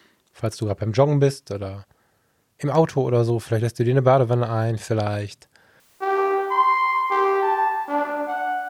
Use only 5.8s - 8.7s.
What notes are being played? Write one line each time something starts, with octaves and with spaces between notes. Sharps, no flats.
G4
C6
G4
A5
D4
F#5